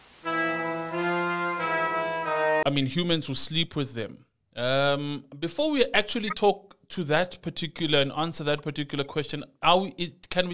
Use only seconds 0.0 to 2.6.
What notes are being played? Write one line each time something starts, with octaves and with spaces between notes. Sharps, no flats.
A#2 E3 F3 E4
E3 E4
F3 F4
G#2 E3 F3 E4
E3 E4
D#3 D#4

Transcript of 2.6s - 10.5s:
I mean, humans who sleep with them. Um, before we actually talk to that particular and answer that particular question, we, it, can we